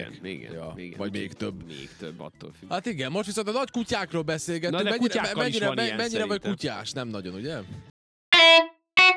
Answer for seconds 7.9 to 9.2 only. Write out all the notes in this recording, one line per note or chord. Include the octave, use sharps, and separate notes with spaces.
F4
E4
F#4